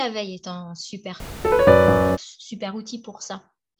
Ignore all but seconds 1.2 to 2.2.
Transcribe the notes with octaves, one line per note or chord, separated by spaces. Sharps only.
A4
B4
C#5
F#2 B4 D5
F#2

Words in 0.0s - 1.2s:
la veille est un super,